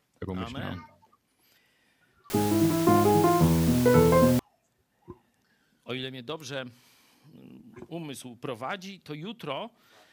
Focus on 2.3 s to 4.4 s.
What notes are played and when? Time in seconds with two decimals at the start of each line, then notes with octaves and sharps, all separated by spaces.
2.33 G#2 G#4
2.51 E4
2.61 E3
2.70 E4
2.87 G#2 F4
3.05 G#4
3.14 E3
3.24 F4
3.40 E2
3.67 B2
3.86 B4
3.94 E2 A4
4.12 C5
4.21 B2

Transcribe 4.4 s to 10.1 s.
o ile mnie dobrze mm, umysł prowadzi, to jutro